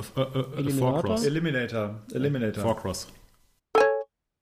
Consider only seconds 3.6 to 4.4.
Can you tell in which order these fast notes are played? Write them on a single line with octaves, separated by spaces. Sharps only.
A4 G#5 C#5